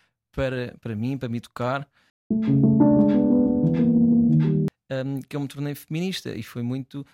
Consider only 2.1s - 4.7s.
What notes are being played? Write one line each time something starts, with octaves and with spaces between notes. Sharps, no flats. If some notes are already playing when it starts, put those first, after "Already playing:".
A3
C#3
A3
D4
G#3
B3
B3
B3
E3
A#3
A#3
A#3
D#3
G3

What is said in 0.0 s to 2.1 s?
para, para mim, para me educar,